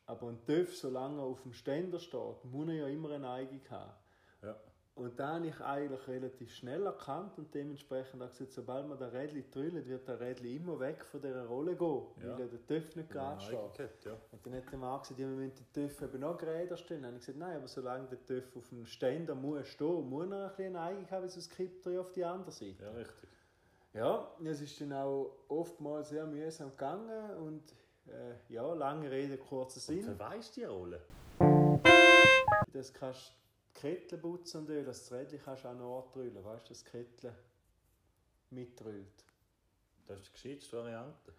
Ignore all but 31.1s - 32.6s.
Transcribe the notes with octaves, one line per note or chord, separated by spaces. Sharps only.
D3 F3
E4 F4 C5
D#5 G#5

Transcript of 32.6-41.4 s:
Das kannst du Kettle putzen und ölen, das Rädchen kannst du auch noch antrüllen, weißt du, die Kettle mitrüllt. Das ist die gescheiteste Variante.